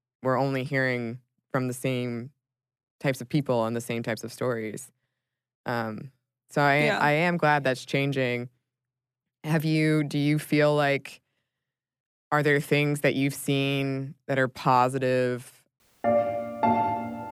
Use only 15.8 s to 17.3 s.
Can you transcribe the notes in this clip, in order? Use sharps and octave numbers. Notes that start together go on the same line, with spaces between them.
D5 F5
F5 A5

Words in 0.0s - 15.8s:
we're only hearing from the same types of people and the same types of stories. Um, so I yeah. I am glad that's changing. Have you do you feel like are there things that you've seen that are positive